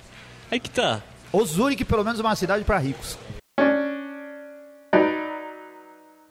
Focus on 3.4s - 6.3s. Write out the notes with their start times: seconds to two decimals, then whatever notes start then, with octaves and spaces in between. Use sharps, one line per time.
3.58 C#4 D4
4.93 F#3 D#4 B4 D5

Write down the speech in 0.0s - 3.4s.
Aí que tá. O Zurique, pelo menos, é uma cidade pra ricos.